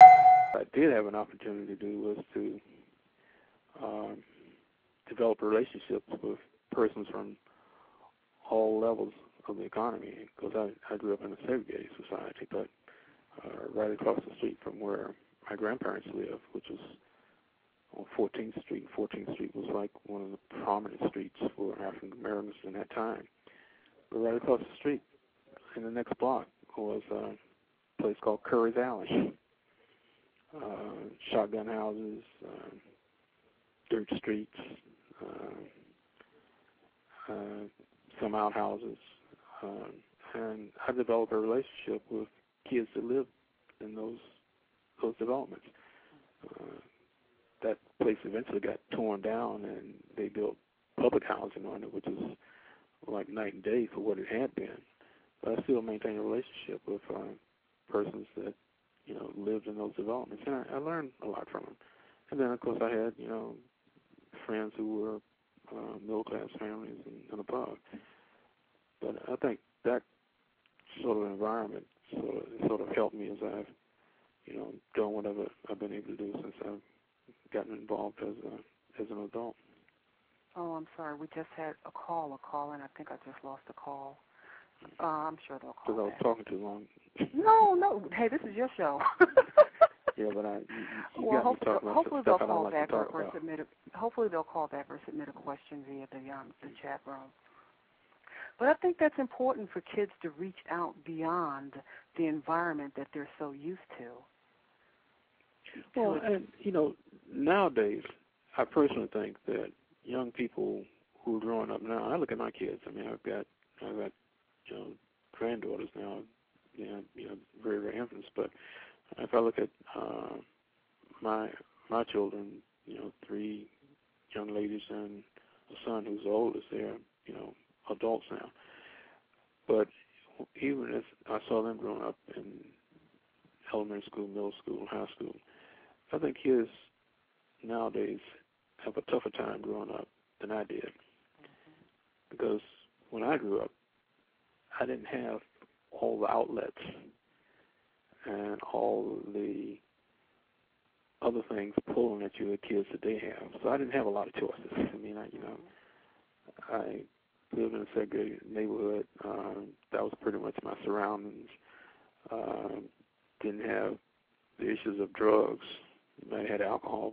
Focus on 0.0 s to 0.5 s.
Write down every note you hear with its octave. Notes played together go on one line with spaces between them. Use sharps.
F#5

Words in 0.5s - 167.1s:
I did have an opportunity to do was to um, develop relationships with persons from all levels of the economy because I, I grew up in a segregated society, but uh, right across the street from where my grandparents lived, which was on 14th Street. 14th Street was like one of the prominent streets for African Americans in that time. But right across the street, in the next block, was a place called Curry's Alley. Uh, shotgun houses, uh, dirt streets, uh, uh, some outhouses, uh, and I developed a relationship with kids that lived in those those developments. Uh, that place eventually got torn down, and they built public housing on it, which is like night and day for what it had been. But I still maintain a relationship with uh, persons that you know lived in those developments, and I, I learned a lot from them. And then, of course, I had you know friends who were uh, middle class families and, and above. But I think that sort of environment sort of sort of helped me as I've you know done whatever I've been able to do since I've gotten involved as a as an adult. Oh, I'm sorry. We just had a call, a call, and I think I just lost a call. Uh, I'm sure they'll call. Because I was talking too long. no, no. Hey, this is your show. yeah, but I. You, you well, hopefully, hopefully they'll call like back or, or submit a. Hopefully they'll call back or submit a question via the um the chat room. But I think that's important for kids to reach out beyond the environment that they're so used to. Well, and you know, nowadays, I personally think that young people who are growing up now, I look at my kids. I mean, I've got, I've got, you know, granddaughters now. You know, you know, very, very infants. But if I look at uh, my my children, you know, three young ladies and a son who's the oldest, they're, you know, adults now. But even as I saw them growing up in elementary school, middle school, high school, I think kids nowadays have a tougher time growing up than I did. Because when I grew up, I didn't have all the outlets and all the other things pulling at you that kids today have. So I didn't have a lot of choices. I mean, I, you know, I lived in a segregated neighborhood. Um, that was pretty much my surroundings. Um, didn't have the issues of drugs you had alcohol,